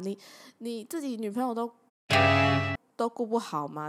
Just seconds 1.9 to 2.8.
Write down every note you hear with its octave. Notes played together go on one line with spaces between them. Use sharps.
G2 C#3 G4 G#4 E5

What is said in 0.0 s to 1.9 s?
你你自己女朋友都